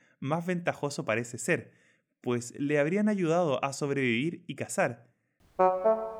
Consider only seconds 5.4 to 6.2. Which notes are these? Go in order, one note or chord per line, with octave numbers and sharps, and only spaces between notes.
F#3
A3